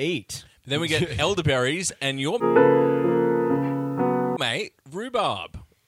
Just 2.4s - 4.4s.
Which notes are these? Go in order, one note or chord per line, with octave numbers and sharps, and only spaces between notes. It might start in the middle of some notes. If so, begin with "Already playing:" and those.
Already playing: C#3 F3 A#3 G#4 A#4
C#3 A4 B4
F3 A#3
C#3
F#3 B3